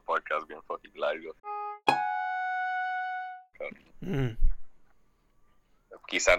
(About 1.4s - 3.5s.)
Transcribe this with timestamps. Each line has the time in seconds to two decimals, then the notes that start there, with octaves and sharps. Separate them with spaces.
1.45 G#4
1.89 F#5 G#5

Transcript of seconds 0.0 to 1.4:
podcasts bien fucking largos,